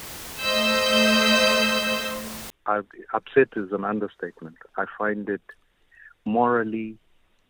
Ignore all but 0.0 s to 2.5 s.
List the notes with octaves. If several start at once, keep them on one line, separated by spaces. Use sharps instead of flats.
A3 C5 D#5 E6 G6